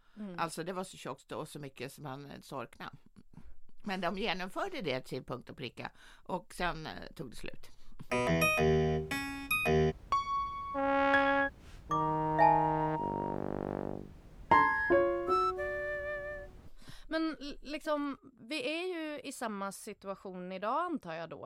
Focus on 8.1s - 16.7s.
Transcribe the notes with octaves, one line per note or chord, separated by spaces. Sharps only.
B2
E2
D#5
D#2
C#4
D#6
D#2
C#6
C#4
G#6
D#3 A#5 D6
E5 G#5 A5
G1
A5 A#5 C6 G#6
F4 C#5
F#4 E6
D5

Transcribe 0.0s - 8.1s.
Mm. Alltså det var så tjockt och så mycket som man sorknade. Men de genomförde det till punkt och pricka och sen eh, tog det slut.